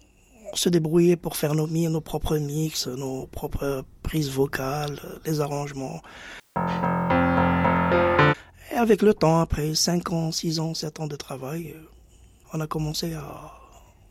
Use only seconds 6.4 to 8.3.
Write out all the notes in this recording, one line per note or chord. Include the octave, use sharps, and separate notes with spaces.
F1
F1
F2
F1
F1
F3
D3